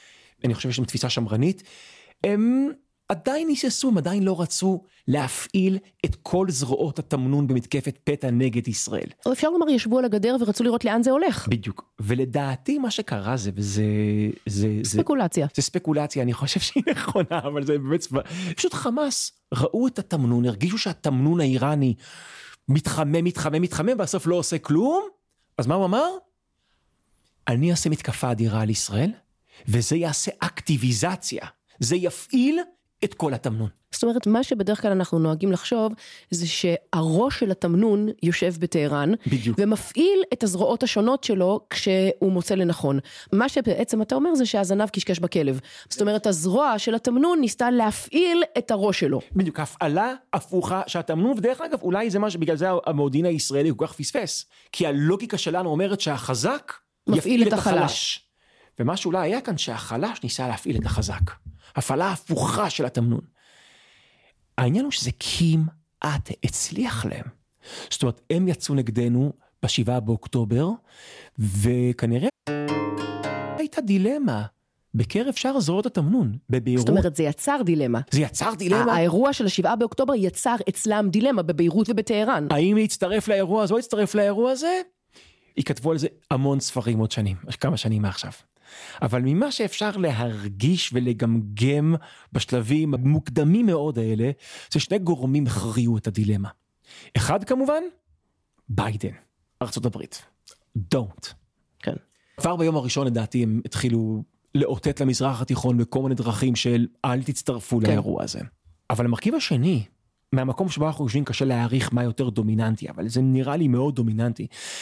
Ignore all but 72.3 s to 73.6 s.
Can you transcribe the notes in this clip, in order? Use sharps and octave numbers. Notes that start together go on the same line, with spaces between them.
D3
G#2 C6
F4 G#5
C#3 G#3 G#4